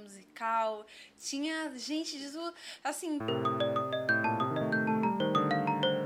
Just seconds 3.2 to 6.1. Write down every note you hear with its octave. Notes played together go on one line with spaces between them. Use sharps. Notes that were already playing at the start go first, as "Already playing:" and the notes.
Already playing: A2
C3 A#4
D#6
D5
D#6
D#5
A2 G6
A#2 A5
C3 D#6
D#3
A3 D#5
A3 G6
A3 A5
G3 A#5
D#3 C5
D3 D#6
F5
A#5
C5